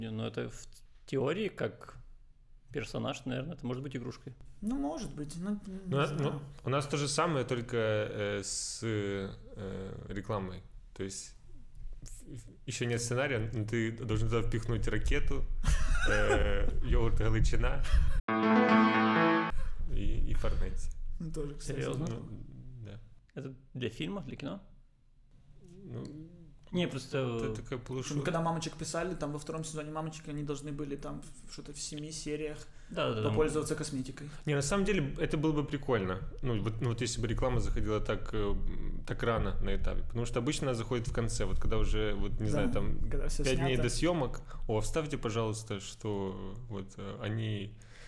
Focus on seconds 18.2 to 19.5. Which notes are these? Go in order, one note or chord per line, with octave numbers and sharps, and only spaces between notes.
A2
A3
A2
B3
A2 A3
A2
E3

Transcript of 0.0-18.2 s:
Но это в теории как персонаж, наверное, это может быть игрушкой. Ну, может быть, ну, не Ну, а- ну, у нас то же самое, только э, с э, рекламой. То есть еще нет сценария, но ты должен туда впихнуть ракету, э, йогурт Галичина